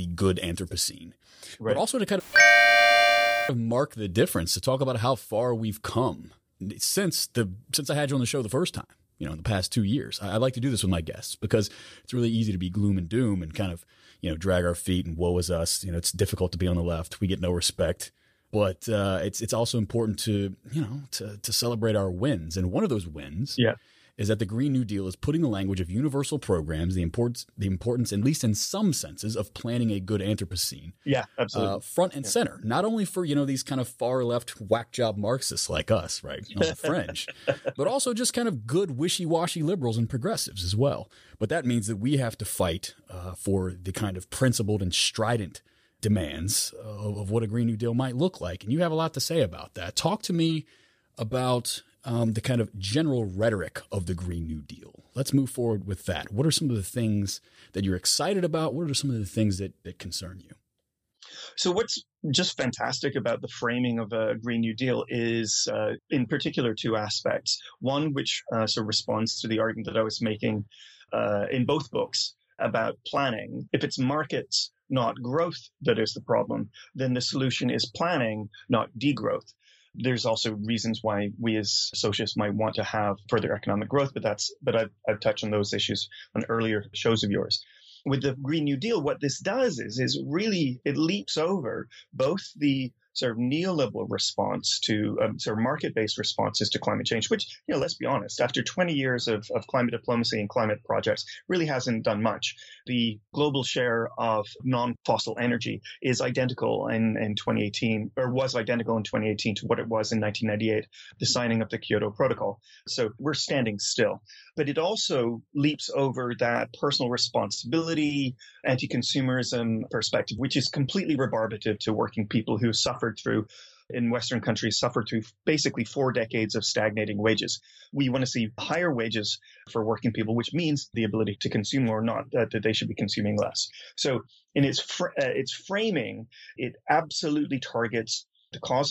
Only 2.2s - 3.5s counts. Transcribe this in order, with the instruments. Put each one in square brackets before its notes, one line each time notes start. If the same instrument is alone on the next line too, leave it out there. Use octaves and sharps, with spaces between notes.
[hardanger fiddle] D5 F5 [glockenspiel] G6 A#6 C#7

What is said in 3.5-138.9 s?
of mark the difference to talk about how far we've come since the since I had you on the show the first time you know, in the past two years. I, I, like to do this with my guests because it's really easy to be gloom and doom and kind of, you know, drag our feet and woe is us. You know, it's difficult to be on the left. We get no respect. But uh, it's it's also important to you know to to celebrate our wins, and one of those wins yeah is that the Green New Deal is putting the language of universal programs, the importance, the importance, at least in some senses, of planning a good Anthropocene. Yeah, absolutely. Uh, front and yeah. center, not only for, you know, these kind of far left whack job Marxists like us, right? On the fringe, but also just kind of good wishy washy liberals and progressives as well. But that means that we have to fight uh, for the kind of principled and strident demands of, of what a Green New Deal might look like. And you have a lot to say about that. Talk to me about um, the kind of general rhetoric of the Green New Deal. Let's move forward with that. What are some of the things that you're excited about? What are some of the things that, that concern you? So, what's just fantastic about the framing of a Green New Deal is, uh, in particular, two aspects. One, which uh, sort of responds to the argument that I was making uh, in both books about planning. If it's markets, not growth, that is the problem, then the solution is planning, not degrowth. There's also reasons why we as socialists might want to have further economic growth, but that's, but I've, I've touched on those issues on earlier shows of yours. With the Green New Deal, what this does is, is really, it leaps over both the sort of neoliberal response to um, sort of market-based responses to climate change, which, you know, let's be honest, after 20 years of, of climate diplomacy and climate projects, really hasn't done much. The global share of non-fossil energy is identical in, in 2018, or was identical in 2018 to what it was in 1998, the signing of the Kyoto Protocol. So we're standing still. But it also leaps over that personal responsibility, anti-consumerism perspective, which is completely rebarbative to working people who suffered through in Western countries suffered through basically four decades of stagnating wages. We want to see higher wages for working people, which means the ability to consume more, not that they should be consuming less. So in its, fr- uh, its framing, it absolutely targets the cause